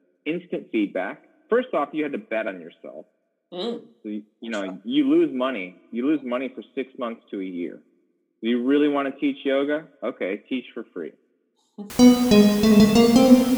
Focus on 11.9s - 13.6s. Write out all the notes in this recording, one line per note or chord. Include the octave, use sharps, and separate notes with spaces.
B3
G#3
A3
G#3
A3
A#3
C4
B3